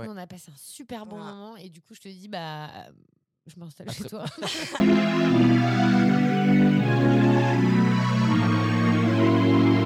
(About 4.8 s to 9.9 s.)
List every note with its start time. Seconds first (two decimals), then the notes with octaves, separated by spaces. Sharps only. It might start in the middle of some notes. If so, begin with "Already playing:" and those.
Already playing: E3 G#3 C4 F4 E5
5.26 B2 G3 B3 E4 F5
5.63 F#5
6.01 D3 G3 B3 F#5
6.37 F#5
6.75 B2 G#3 C#4 F4 G#5
7.12 A5
7.49 B2 F#3 A3 B5
7.87 C#6
8.24 A2 F3 A#3 D#4 C#6
8.98 A2 F#3 A#3 C#4 E4 C6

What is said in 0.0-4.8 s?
Ouais. Nous on a passé un super bon Voilà. moment et du coup je te dis bah euh, je m'installe chez toi.